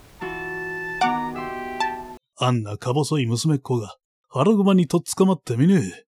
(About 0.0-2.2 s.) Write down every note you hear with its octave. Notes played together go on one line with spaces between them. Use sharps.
E3 F4 F#4 A5
D#3 B3 F#4 F#5 A#5 D6
G4 E5 C6
A5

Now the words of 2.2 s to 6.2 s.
あんなか細い娘っ子が、腹熊にとっ捕まってみねえ。